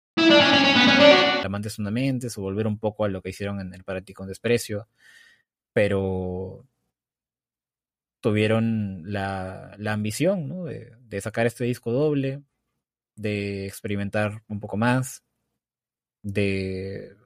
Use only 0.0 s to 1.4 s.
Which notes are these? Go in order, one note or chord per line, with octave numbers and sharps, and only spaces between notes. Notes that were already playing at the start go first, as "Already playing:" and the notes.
E4
D4
C#4
C#4
C#4
B3
C#4
D4
F#4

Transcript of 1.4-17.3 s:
Amantes Fundamentes o volver un poco a lo que hicieron en el Para con Desprecio. Pero tuvieron la, la ambición ¿no? de, de, sacar este disco doble, de experimentar un poco más, de...